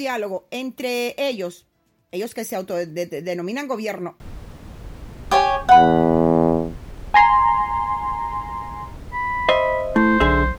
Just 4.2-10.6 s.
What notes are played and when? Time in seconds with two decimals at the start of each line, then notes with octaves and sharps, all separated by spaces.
5.31 G4 C#5 G#5
5.69 E2 F#5 B5
7.14 G#5 A#5 C6
9.13 B5
9.49 C5 D#5 E5
9.96 A3 E4 C5
10.20 B1 D3 G#4 E5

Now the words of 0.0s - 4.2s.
diálogo entre ellos, ellos que se autodenominan gobierno,